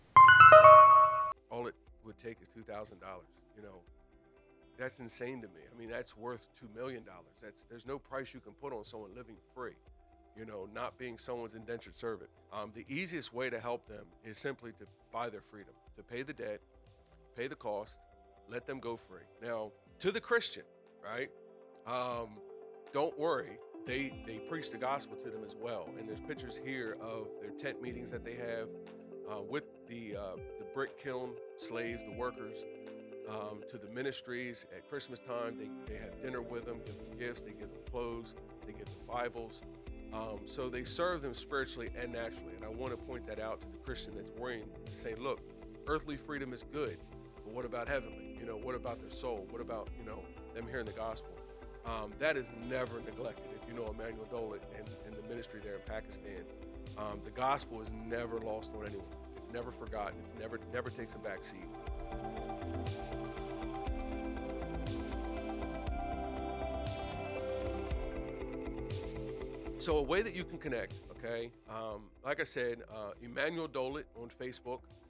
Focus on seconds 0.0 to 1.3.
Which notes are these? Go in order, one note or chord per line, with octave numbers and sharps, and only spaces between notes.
C6
F#6
E6
D#5
C#6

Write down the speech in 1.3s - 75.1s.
All it would take is two thousand dollars. You know, that's insane to me. I mean, that's worth two million dollars. That's there's no price you can put on someone living free. You know, not being someone's indentured servant. Um, the easiest way to help them is simply to buy their freedom, to pay the debt, pay the cost, let them go free. Now, to the Christian, right? Um, don't worry, they they preach the gospel to them as well. And there's pictures here of their tent meetings that they have uh, with the uh, the brick kiln slaves, the workers, um, to the ministries at Christmas time. They, they have dinner with them, give them gifts, they give them clothes, they give them Bibles. Um, so they serve them spiritually and naturally. And I want to point that out to the Christian that's worrying, saying, look, earthly freedom is good, but what about heavenly? You know, what about their soul? What about, you know, them hearing the gospel? Um, that is never neglected. If you know Emmanuel Dolit and, and the ministry there in Pakistan, um, the gospel is never lost on anyone. It's never forgotten. It's never never takes a back seat. So a way that you can connect, okay? Um, like I said, uh, Emmanuel Dolit on Facebook.